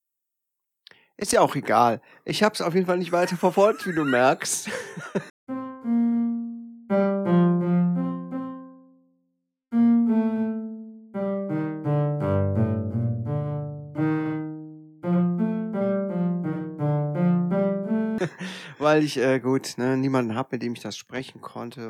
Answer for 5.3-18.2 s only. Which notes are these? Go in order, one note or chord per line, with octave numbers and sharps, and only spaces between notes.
C4
A#3
G3
F3
F3
C4
C4
A#3
A3
G3
D#3
D3
G2
A2
A#2
D3
D#3
F3
A3
G3
F3
D#3
D3
F3
G3
A3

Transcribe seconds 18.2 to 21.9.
Weil ich, äh, gut, ne, niemanden habe, mit dem ich das sprechen konnte.